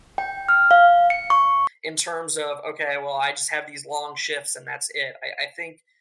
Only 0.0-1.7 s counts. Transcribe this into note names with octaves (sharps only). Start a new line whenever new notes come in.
G5
F6
F5
C#7
C#6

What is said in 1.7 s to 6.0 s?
in terms of, okay, well, I just have these long shifts and that's it. I, I think